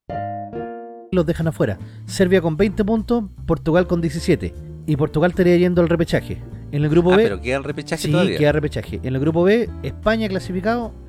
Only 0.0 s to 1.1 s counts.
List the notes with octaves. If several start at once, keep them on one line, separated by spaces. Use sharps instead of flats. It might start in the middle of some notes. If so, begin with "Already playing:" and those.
G#2 D5 D#5 F5
A#3 F4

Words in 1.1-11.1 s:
los dejan afuera. Serbia con 20 puntos, Portugal con 17. Y Portugal estaría yendo al repechaje. En el grupo ah, B, pero queda el repechaje sí, todavía. queda repechaje. En el grupo B, España clasificado